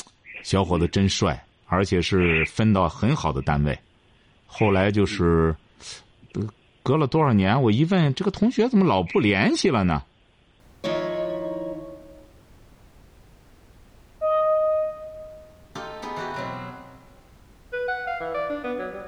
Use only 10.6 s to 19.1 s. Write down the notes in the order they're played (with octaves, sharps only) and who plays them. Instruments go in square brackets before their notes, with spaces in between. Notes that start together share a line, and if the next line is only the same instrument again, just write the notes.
[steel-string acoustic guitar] D#3 F3 D#4 E4 C#5
[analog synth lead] D#5
[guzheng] D#4 F4 G4 A4
B3 D#4 G#4
E3 F#4 G4
B2 F#3 C4
[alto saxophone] B4
F#5
F5
E3
D5
D4
B3
F#3
G3